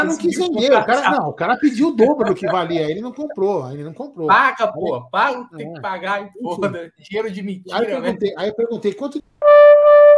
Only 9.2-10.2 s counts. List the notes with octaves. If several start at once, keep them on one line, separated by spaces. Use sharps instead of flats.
D5
D5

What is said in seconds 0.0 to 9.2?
não quis vender. O cara, não, o cara pediu o dobro do que valia. Ele não comprou. Ele não comprou. Paga, pô. Paga o que tem que é. pagar. Porra, dinheiro de mentira. Aí eu, né? perguntei, né? aí eu perguntei: quanto